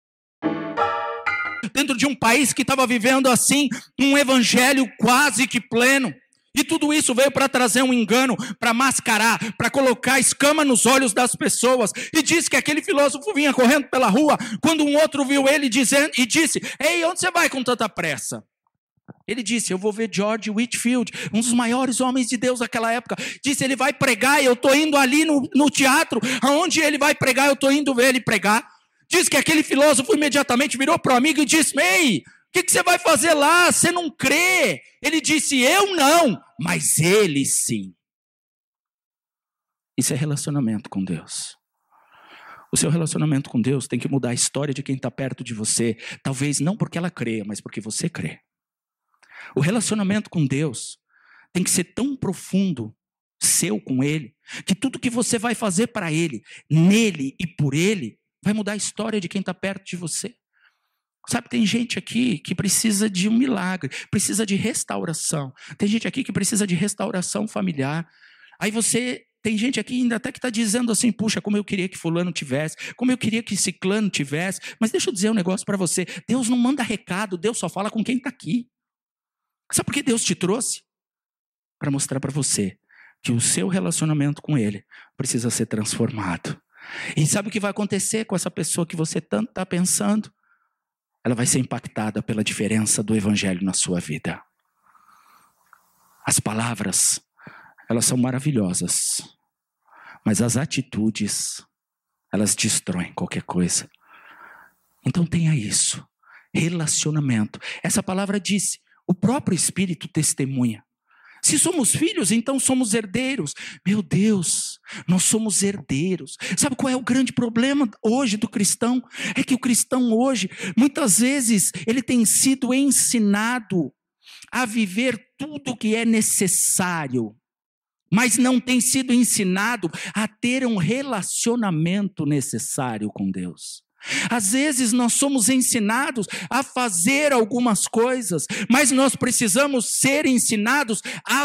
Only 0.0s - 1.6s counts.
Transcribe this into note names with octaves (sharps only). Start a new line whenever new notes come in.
G#2 E3 A3 D4
A#4 D5 E5 G#5 E6
D#6 F6 F#6 B6 C7 D7
F6 B6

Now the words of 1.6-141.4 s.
dentro de um país que estava vivendo assim um evangelho quase que pleno. E tudo isso veio para trazer um engano, para mascarar, para colocar escama nos olhos das pessoas. E diz que aquele filósofo vinha correndo pela rua, quando um outro viu ele dizendo, e disse: Ei, onde você vai com tanta pressa? Ele disse: Eu vou ver George Whitfield, um dos maiores homens de Deus daquela época. Disse: Ele vai pregar, eu estou indo ali no, no teatro, aonde ele vai pregar, eu estou indo ver ele pregar. Diz que aquele filósofo imediatamente virou para o amigo e disse: Ei, o que, que você vai fazer lá? Você não crê? Ele disse: Eu não, mas ele sim. Isso é relacionamento com Deus. O seu relacionamento com Deus tem que mudar a história de quem está perto de você. Talvez não porque ela creia, mas porque você crê. O relacionamento com Deus tem que ser tão profundo, seu com Ele, que tudo que você vai fazer para Ele, nele e por Ele, vai mudar a história de quem está perto de você. Sabe, tem gente aqui que precisa de um milagre, precisa de restauração. Tem gente aqui que precisa de restauração familiar. Aí você tem gente aqui ainda até que está dizendo assim: puxa, como eu queria que Fulano tivesse, como eu queria que Ciclano tivesse. Mas deixa eu dizer um negócio para você: Deus não manda recado, Deus só fala com quem está aqui. Sabe por que Deus te trouxe? Para mostrar para você que o seu relacionamento com Ele precisa ser transformado. E sabe o que vai acontecer com essa pessoa que você tanto está pensando? Ela vai ser impactada pela diferença do evangelho na sua vida. As palavras, elas são maravilhosas, mas as atitudes, elas destroem qualquer coisa. Então tenha isso. Relacionamento. Essa palavra disse, o próprio Espírito testemunha. Se somos filhos, então somos herdeiros. Meu Deus, nós somos herdeiros. Sabe qual é o grande problema hoje do cristão? É que o cristão hoje, muitas vezes, ele tem sido ensinado a viver tudo o que é necessário, mas não tem sido ensinado a ter um relacionamento necessário com Deus. Às vezes nós somos ensinados a fazer algumas coisas, mas nós precisamos ser ensinados a